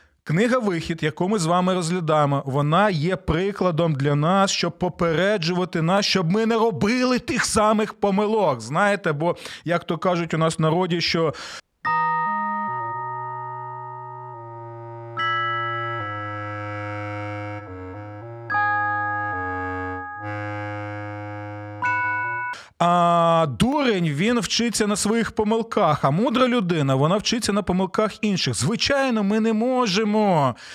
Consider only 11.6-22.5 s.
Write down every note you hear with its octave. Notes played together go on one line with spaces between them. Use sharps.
E3 A#5 D#6 A#6
G#3
B2
A#2
B2
A#2
E6 G#6 B6 F#7
G#2
G#2
F#2
G#2
A#2
G#2 G#5 D#6 G#6
F#2
G#2
G#2 B5 F#6 C#7 E7
G#2
A#2